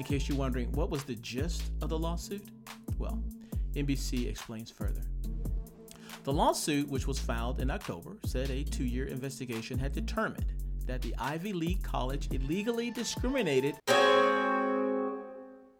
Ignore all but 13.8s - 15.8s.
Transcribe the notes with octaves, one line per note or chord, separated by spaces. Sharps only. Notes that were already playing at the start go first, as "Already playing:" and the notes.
G#3 C4 F#4 C#5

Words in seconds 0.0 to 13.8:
case you're wondering what was the gist of the lawsuit, well, NBC explains further. The lawsuit, which was filed in October, said a two year investigation had determined that the Ivy League college illegally discriminated